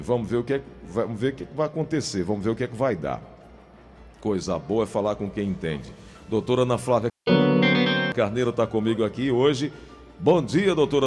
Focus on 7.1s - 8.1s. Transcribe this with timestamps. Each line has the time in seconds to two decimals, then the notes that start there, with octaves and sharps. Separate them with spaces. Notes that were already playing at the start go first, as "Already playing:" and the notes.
7.27 D3 F#3 A#3 B3
7.62 C4
7.75 B3
7.86 C4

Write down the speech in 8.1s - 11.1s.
Carneiro está comigo aqui hoje. Bom dia, doutora